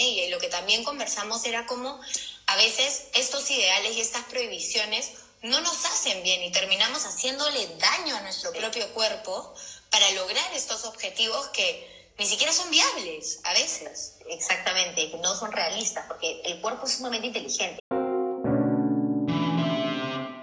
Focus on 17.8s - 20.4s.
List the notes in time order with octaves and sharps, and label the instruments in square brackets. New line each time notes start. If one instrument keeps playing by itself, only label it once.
[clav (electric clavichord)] C4 [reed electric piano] F#4 A#4 F5
[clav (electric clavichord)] B2 D3 B3 [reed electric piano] A3 C#4 D4
[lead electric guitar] E3
C4 E5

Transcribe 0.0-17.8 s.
ella. Y lo que también conversamos era como a veces estos ideales y estas prohibiciones no nos hacen bien y terminamos haciéndole daño a nuestro propio cuerpo para lograr estos objetivos que ni siquiera son viables a veces. Exactamente, que no son realistas, porque el cuerpo es sumamente inteligente